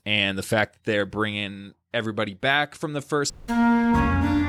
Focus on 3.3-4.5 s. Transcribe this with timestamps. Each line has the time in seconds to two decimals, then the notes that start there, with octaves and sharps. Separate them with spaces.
3.48 A#3
3.94 F2 C#4
4.21 D4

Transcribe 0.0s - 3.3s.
And the fact that they're bringing everybody back from the first.